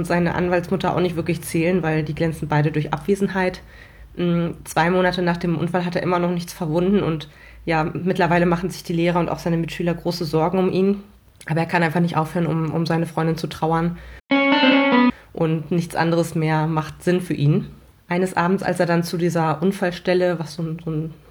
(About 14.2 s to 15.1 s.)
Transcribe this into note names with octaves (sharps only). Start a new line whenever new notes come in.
C#4
D4
C4
C#4
B3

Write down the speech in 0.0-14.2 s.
seine Anwaltsmutter auch nicht wirklich zählen, weil die glänzen beide durch Abwesenheit. Mm, zwei Monate nach dem Unfall hat er immer noch nichts verwunden und ja, mittlerweile machen sich die Lehrer und auch seine Mitschüler große Sorgen um ihn. Aber er kann einfach nicht aufhören, um, um seine Freundin zu trauern